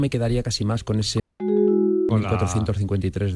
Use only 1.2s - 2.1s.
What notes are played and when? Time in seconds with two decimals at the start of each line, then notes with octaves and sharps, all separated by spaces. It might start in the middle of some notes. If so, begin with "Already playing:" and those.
1.40 G#3 F#4
1.48 G#4
1.57 F#4
1.68 E4